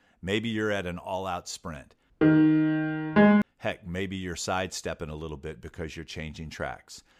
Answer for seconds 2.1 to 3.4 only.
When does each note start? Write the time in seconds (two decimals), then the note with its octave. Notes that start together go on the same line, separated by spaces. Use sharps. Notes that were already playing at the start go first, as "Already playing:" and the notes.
2.21 D#3
3.16 G#3